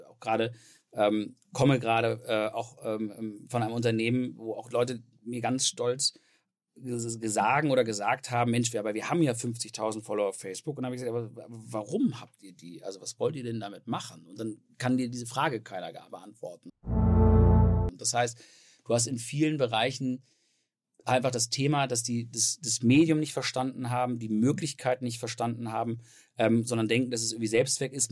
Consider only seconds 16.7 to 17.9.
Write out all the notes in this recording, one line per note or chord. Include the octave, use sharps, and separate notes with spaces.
A#1 F2 A2 A3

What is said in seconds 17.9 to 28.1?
Und das heißt, du hast in vielen Bereichen einfach das Thema, dass die das, das Medium nicht verstanden haben, die Möglichkeiten nicht verstanden haben, ähm, sondern denken, dass es irgendwie Selbstzweck ist.